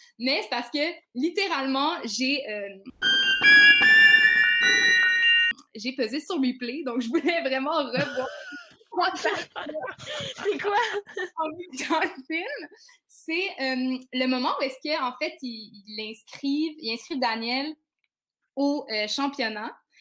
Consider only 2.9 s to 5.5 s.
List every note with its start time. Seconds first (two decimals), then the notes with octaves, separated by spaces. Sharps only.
3.03 F#6 G6
3.23 F7
3.43 G#6 D7
3.63 F7
3.83 A6 D7
4.02 D7
4.23 A#6
4.44 F#6
4.63 F#6 B6
4.83 A#6
5.03 F#6
5.23 F7